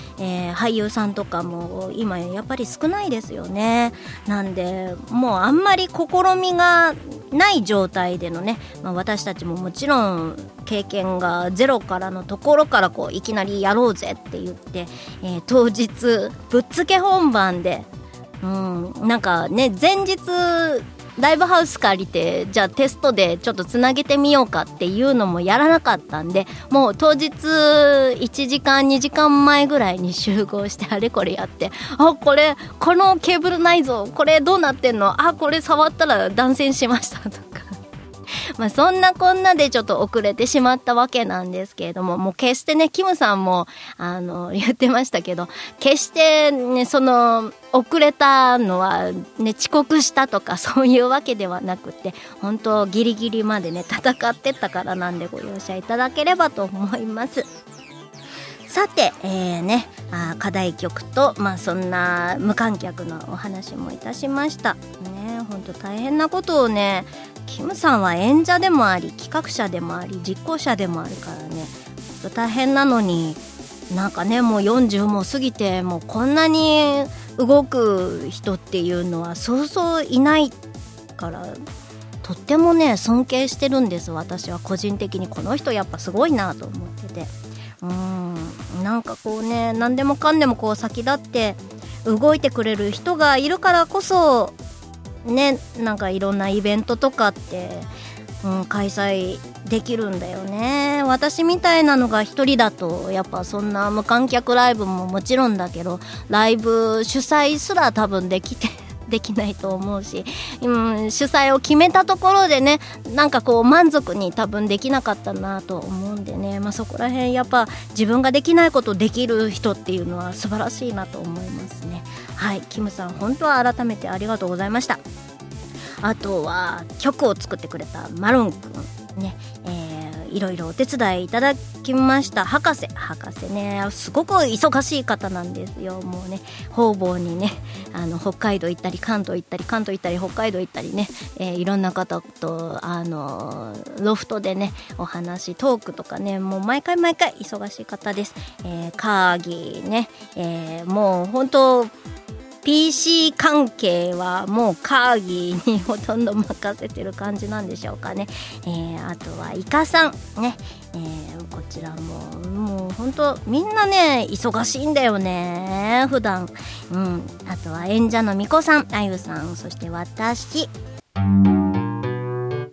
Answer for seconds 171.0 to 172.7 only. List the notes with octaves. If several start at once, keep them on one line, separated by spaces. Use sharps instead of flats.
G2
F#2
A#2
B2
D3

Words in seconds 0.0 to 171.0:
えー俳優さんとかも今やっぱり少ないですよね。なんでもうあんまり試みがない状態でのね、まあ、私たちももちろん経験がゼロからのところからこういきなりやろうぜって言って、えー当日ぶっつけ本番でうん、なんかね前日 ライブハウス借りてじゃあテストでちょっとつなげてみようかっていうのもやらなかったんでもう当日1時間2時間前ぐらいに集合してあれこれやって あこれこのケーブルないぞこれどうなってんの？あこれ触ったら断線しましたとか。まあそんなこんなでちょっと遅れてしまったわけなんですけれども、もう決してね、キムさんも、あの、 言ってましたけど、決してね、その、遅れたのは、ね、遅刻したとかそういうわけではなくて、本当ギリギリまでね、戦ってったからなんでご容赦いただければと思います。さて、えー、ね、あ課題曲と、まあ、そんな無観客のお話もいたしました。ね、本当大変なことをね、キムさんは演者でもあり、企画者でもあり、実行者でもあるからね、大変なのに、なんかね、もう40も過ぎて、もうこんなに 動く人っていうのはそうそういないから、とってもね、尊敬してるんです、私は個人的に。この人やっぱすごいなと思ってて。うんなんかこうね何でもかんでもこう先立って動いてくれる人がいるからこそねなんかいろんなイベントとかって、うん、開催できるんだよね。私みたいなのが一人だとやっぱそんな無観客ライブももちろんだけどライブ主催すら多分できてできないと思うし、うん、主催を決めたところでねなんかこう満足に多分できなかったなと思うんでね、まあ、そこら辺やっぱ自分ができないことできる人っていうのは素晴らしいなと思いますね。はいキムさん本当は改めてありがとうございました。あとは曲を作ってくれたマロンくんね、いろいろお手伝いいただきました。博士。博士ね。すごく忙しい方なんですよ。もうね方々にねあの北海道行ったり関東行ったり関東行ったり北海道行ったりね、えー、いろんな方とあのロフトでねお話トークとかねもう毎回毎回忙しい方です、えー、カーギーね、えー、もう本当 PC 関係はもうカーギーにほとんど任せてる感じなんでしょうかね。えー、あとはイカさんね、えー、こちらももう本当みんなね忙しいんだよね。普段。うん。あとは演者のみこさんあゆさんそして私。